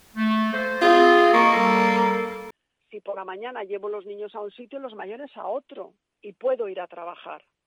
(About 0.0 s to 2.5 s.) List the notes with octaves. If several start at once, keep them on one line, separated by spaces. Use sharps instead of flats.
A3
A#3 A4 C5
C4 F4 G#4
A#3 D#5 C6 C#6
G3 A4